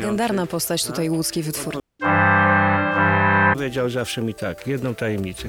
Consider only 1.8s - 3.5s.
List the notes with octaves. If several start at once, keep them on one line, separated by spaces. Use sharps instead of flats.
G2 E3 G3 C5
C5
G2 E3 G3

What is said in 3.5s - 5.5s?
Powiedział zawsze mi tak, jedną tajemnicę.